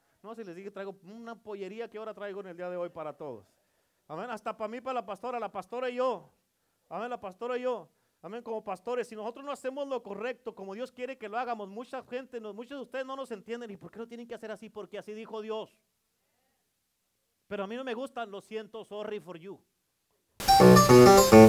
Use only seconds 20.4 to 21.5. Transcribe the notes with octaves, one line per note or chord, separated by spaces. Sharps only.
G5
B1
D5
B2
G3
C5
A2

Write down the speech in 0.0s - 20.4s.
No, si les digo, traigo una pollería que ahora traigo en el día de hoy para todos. Amén. Hasta para mí, para la pastora, la pastora y yo. Amén, la pastora y yo. Amén, como pastores, si nosotros no hacemos lo correcto, como Dios quiere que lo hagamos, mucha gente, muchos de ustedes no nos entienden. ¿Y por qué no tienen que hacer así? Porque así dijo Dios. Pero a mí no me gustan, lo siento, sorry for you.